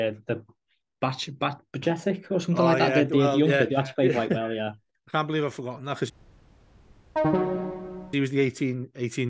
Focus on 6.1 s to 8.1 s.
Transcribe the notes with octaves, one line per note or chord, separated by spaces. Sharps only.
D#4
D#3
F#3